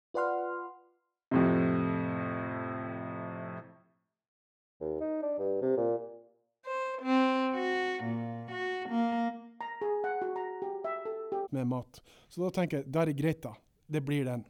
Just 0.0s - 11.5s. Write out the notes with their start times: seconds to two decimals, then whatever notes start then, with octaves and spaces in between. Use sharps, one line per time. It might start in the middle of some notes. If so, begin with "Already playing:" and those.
0.14 F4 B4 D5 F#5 C6 F6
1.31 F2 A2 C3
4.81 D#2
5.01 D#4
5.22 D4
5.39 G2
5.62 C3
5.77 A#2
6.66 C5
7.02 C4
7.54 F#4
8.03 A#2
8.51 F#4
8.89 A#3
9.61 A#5
9.81 G#4
10.04 F#5
10.22 F#4
10.36 A#5
10.62 G4
10.84 E5
11.05 A4
11.32 G4